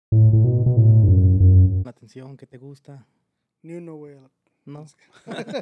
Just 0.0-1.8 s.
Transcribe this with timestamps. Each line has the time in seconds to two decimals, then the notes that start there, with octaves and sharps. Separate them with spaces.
0.12 A2
0.33 A2
0.44 B2
0.66 B2
0.77 A2
1.03 G2
1.08 F#2
1.40 F#2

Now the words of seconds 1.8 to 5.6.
la atención? ¿Qué te gusta? Ni uno, güey. ¿No?